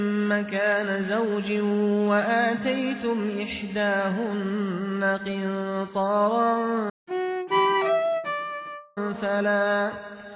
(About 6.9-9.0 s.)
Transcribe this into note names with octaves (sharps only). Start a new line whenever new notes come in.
F#4
G4 B5
E5
D5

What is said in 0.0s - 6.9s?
مكان زوج وآتيتم إحداهن قنطارا